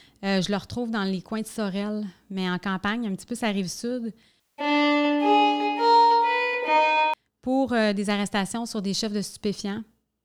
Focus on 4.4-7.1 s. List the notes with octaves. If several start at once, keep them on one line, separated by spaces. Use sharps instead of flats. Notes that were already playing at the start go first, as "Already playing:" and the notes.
D4
G#4
A#4
B4
D#4